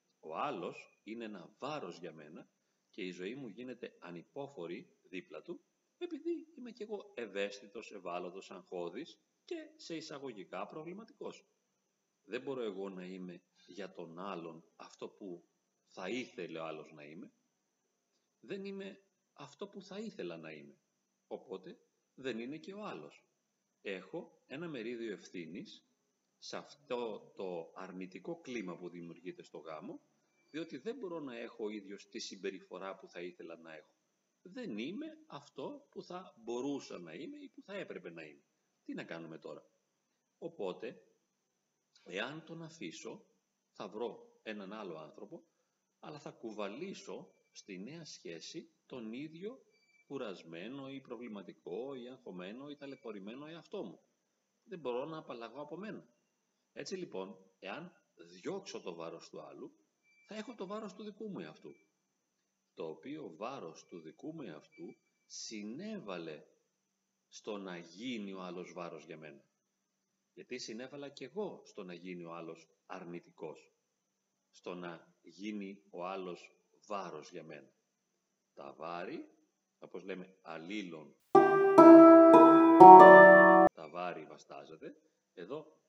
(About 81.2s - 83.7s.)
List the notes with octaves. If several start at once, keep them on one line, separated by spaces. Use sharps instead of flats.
G4
E4
B4
F#3
D5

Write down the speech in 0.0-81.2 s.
ο άλλος είναι ένα βάρος για μένα και η ζωή μου γίνεται ανυπόφορη δίπλα του επειδή είμαι κι εγώ ευαίσθητος, ευάλωτος, αγχώδης και σε εισαγωγικά προβληματικός. Δεν μπορώ εγώ να είμαι για τον άλλον αυτό που θα ήθελε ο άλλος να είμαι. Δεν είμαι αυτό που θα ήθελα να είμαι. Οπότε δεν είναι και ο άλλος. Έχω ένα μερίδιο ευθύνης σε αυτό το αρνητικό κλίμα που δημιουργείται στο γάμο, διότι δεν μπορώ να έχω ο ίδιος τη συμπεριφορά που θα ήθελα να έχω. Δεν είμαι αυτό που θα μπορούσα να είμαι ή που θα έπρεπε να είμαι. Τι να κάνουμε τώρα; Οπότε Εάν τον αφήσω, θα βρω έναν άλλο άνθρωπο, αλλά θα κουβαλήσω στη νέα σχέση τον ίδιο κουρασμένο ή προβληματικό ή αγχωμένο ή ταλαιπωρημένο εαυτό μου. Δεν μπορώ να απαλλαγώ από μένα. Έτσι λοιπόν, εάν διώξω το βάρος του άλλου, θα έχω το βάρος του δικού μου εαυτού. Το οποίο βάρος του δικού μου εαυτού συνέβαλε στο να γίνει ο άλλος βάρος για μένα γιατί συνέβαλα και εγώ στο να γίνει ο άλλος αρνητικός, στο να γίνει ο άλλος βάρος για μένα. Τα βάρη, όπως λέμε αλλήλων